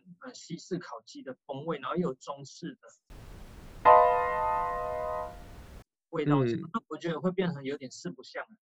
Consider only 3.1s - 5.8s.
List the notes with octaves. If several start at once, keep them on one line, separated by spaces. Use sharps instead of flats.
B4 D#5 F5 A5 B5 C6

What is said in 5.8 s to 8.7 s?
味道，嗯，我觉得会变成有点四不像。